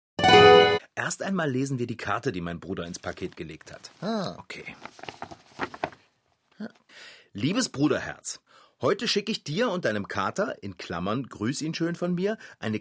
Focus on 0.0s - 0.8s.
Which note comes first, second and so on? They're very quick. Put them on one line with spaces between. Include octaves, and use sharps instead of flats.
D5 F#5 B4 G#4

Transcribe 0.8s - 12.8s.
Erst einmal lesen wir die Karte, die mein Bruder ins Paket gelegt hat. Ah. Okay. Liebes Bruderherz, heute schicke ich dir und deinem Kater, in Klammern, grüß ihn schön von mir, eine